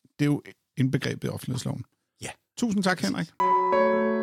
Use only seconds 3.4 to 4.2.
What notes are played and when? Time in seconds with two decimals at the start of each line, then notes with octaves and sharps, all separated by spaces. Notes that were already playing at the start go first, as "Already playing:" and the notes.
Already playing: F#3 B5
3.51 F#3
3.72 A3 C#5
3.93 A3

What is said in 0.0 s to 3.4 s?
det er jo indbegrebet i offentlighedsloven. Ja. Tusind tak, Henrik.